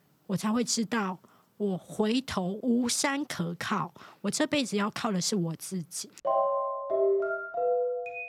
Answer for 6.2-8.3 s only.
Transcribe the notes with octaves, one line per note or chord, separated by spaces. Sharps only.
C#5 D#5 E5 G5 C6
G4 D#5 E5
E5 F6
B4 F5
D#7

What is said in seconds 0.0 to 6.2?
我才会知道，我回头无山可靠，我这辈子要靠的是我自己。